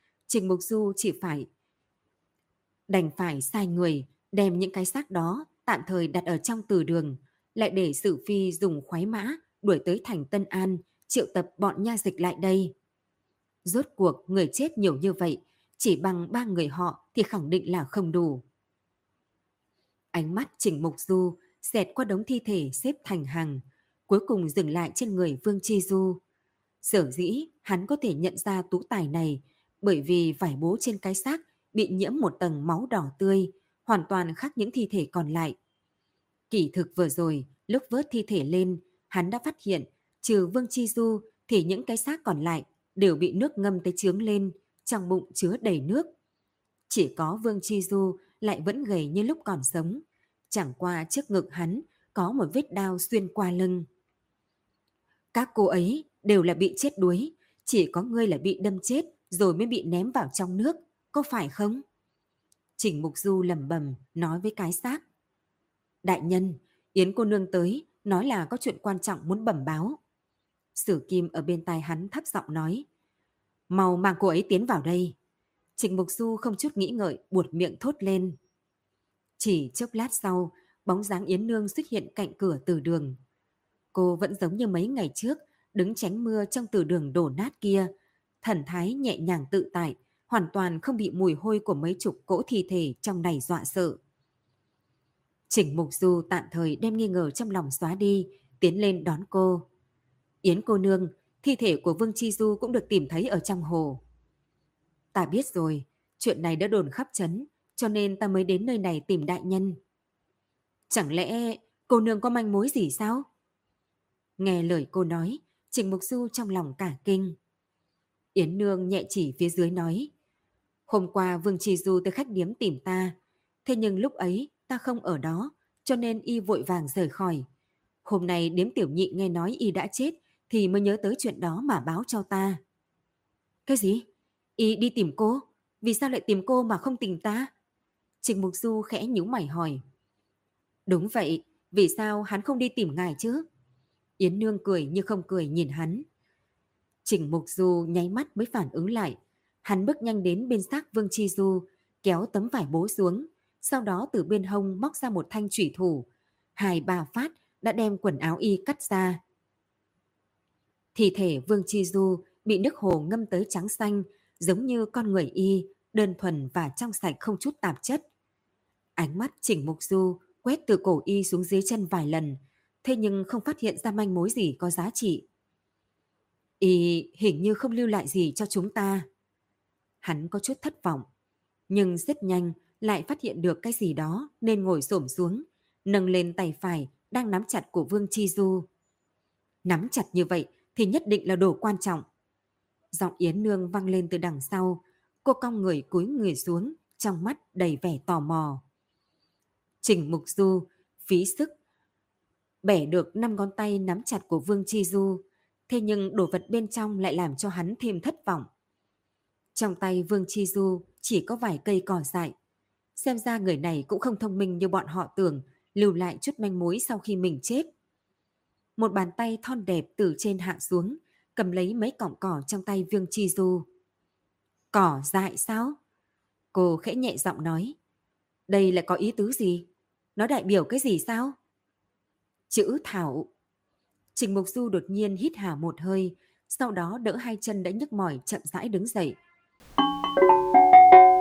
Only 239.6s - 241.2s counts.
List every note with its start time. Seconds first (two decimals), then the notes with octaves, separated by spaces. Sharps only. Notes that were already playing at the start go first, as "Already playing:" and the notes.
239.78 D4 C#6
240.04 C#6
240.17 F#4 C#5
240.29 A5
240.54 D4 F#5
240.73 F#5
240.92 F#4 C#5 F#5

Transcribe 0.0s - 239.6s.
Trình Mục Du chỉ phải đành phải sai người đem những cái xác đó tạm thời đặt ở trong từ đường, lại để Sử Phi dùng khoái mã đuổi tới thành Tân An, triệu tập bọn nha dịch lại đây. Rốt cuộc người chết nhiều như vậy, chỉ bằng ba người họ thì khẳng định là không đủ. Ánh mắt Trình Mục Du xẹt qua đống thi thể xếp thành hàng, cuối cùng dừng lại trên người Vương Chi Du. Sở dĩ hắn có thể nhận ra tú tài này bởi vì vải bố trên cái xác bị nhiễm một tầng máu đỏ tươi, hoàn toàn khác những thi thể còn lại. Kỷ thực vừa rồi, lúc vớt thi thể lên, hắn đã phát hiện trừ Vương Chi Du thì những cái xác còn lại đều bị nước ngâm tới trướng lên, trong bụng chứa đầy nước. Chỉ có Vương Chi Du lại vẫn gầy như lúc còn sống. Chẳng qua trước ngực hắn có một vết đao xuyên qua lưng. Các cô ấy đều là bị chết đuối, chỉ có ngươi là bị đâm chết rồi mới bị ném vào trong nước, có phải không? Trình Mục Du lẩm bẩm nói với cái xác. Đại nhân, Yến cô nương tới, nói là có chuyện quan trọng muốn bẩm báo. Sử Kim ở bên tai hắn thấp giọng nói. Mau mang cô ấy tiến vào đây. Trịnh Mục Du không chút nghĩ ngợi, buột miệng thốt lên. Chỉ chốc lát sau, bóng dáng Yến Nương xuất hiện cạnh cửa từ đường. Cô vẫn giống như mấy ngày trước, đứng tránh mưa trong từ đường đổ nát kia. Thần thái nhẹ nhàng tự tại, hoàn toàn không bị mùi hôi của mấy chục cỗ thi thể trong này dọa sợ. Trình Mục Du tạm thời đem nghi ngờ trong lòng xóa đi, tiến lên đón cô. Yến cô nương, thi thể của Vương Chi Du cũng được tìm thấy ở trong hồ. Ta biết rồi, chuyện này đã đồn khắp chấn, cho nên ta mới đến nơi này tìm đại nhân. Chẳng lẽ cô nương có manh mối gì sao? Nghe lời cô nói, Trình Mục Du trong lòng cả kinh. Yến Nương nhẹ chỉ phía dưới nói. Hôm qua Vương Chi Du tới khách điếm tìm ta, thế nhưng lúc ấy ta không ở đó, cho nên y vội vàng rời khỏi. Hôm nay điếm tiểu nhị nghe nói y đã chết, thì mới nhớ tới chuyện đó mà báo cho ta. Cái gì? Y đi tìm cô? Vì sao lại tìm cô mà không tìm ta? Trịnh Mục Du khẽ nhíu mày hỏi. Đúng vậy, vì sao hắn không đi tìm ngài chứ? Yến Nương cười như không cười nhìn hắn. Trình Mục Du nháy mắt mới phản ứng lại. Hắn bước nhanh đến bên xác Vương Chi Du, kéo tấm vải bố xuống, sau đó từ bên hông móc ra một thanh thủy thủ. Hai ba phát đã đem quần áo y cắt ra. Thi thể Vương Chi Du bị nước hồ ngâm tới trắng xanh, giống như con người y, đơn thuần và trong sạch không chút tạp chất. Ánh mắt chỉnh mục du quét từ cổ y xuống dưới chân vài lần, thế nhưng không phát hiện ra manh mối gì có giá trị. Y hình như không lưu lại gì cho chúng ta. Hắn có chút thất vọng, nhưng rất nhanh lại phát hiện được cái gì đó nên ngồi xổm xuống, nâng lên tay phải đang nắm chặt của Vương Chi Du. Nắm chặt như vậy thì nhất định là đồ quan trọng. Giọng Yến Nương vang lên từ đằng sau, cô cong người cúi người xuống, trong mắt đầy vẻ tò mò. Trình Mục Du phí sức bẻ được năm ngón tay nắm chặt của Vương Chi Du, thế nhưng đồ vật bên trong lại làm cho hắn thêm thất vọng. Trong tay Vương Chi Du chỉ có vài cây cỏ dại. Xem ra người này cũng không thông minh như bọn họ tưởng, lưu lại chút manh mối sau khi mình chết. Một bàn tay thon đẹp từ trên hạ xuống, cầm lấy mấy cọng cỏ trong tay Vương Chi Du. Cỏ dại sao? Cô khẽ nhẹ giọng nói. Đây lại có ý tứ gì? Nó đại biểu cái gì sao? Chữ thảo. Trình Mục Du đột nhiên hít hà một hơi, sau đó đỡ hai chân đã nhức mỏi chậm rãi đứng dậy.